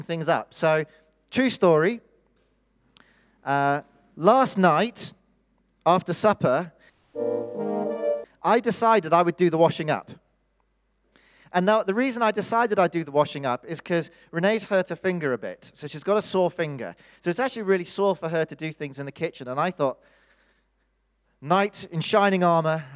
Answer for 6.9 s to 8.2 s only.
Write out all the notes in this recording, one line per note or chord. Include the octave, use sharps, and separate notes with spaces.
A#2 B3 D4 A#4 B4 D5
D#3 G#3 A#3
A3 A#4 D5